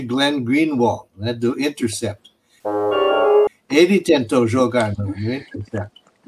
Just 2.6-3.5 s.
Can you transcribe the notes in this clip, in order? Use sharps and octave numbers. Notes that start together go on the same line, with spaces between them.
G#2
C#2 G4 C#5 D5 C#6 F6
A3 D4 E4 A4 C#5 G5
G#4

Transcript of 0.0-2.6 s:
Glenn Greenwald, né, do Intercept.